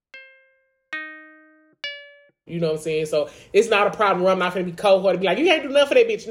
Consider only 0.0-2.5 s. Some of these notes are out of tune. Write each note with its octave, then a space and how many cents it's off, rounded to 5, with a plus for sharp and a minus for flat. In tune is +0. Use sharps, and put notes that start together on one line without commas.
C5 +20
D#4 -5
D5 -40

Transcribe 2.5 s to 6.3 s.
You know what I'm saying? So it's not a problem where I'm not gonna be cold hearted. Be like, you can't do nothing for that bitch.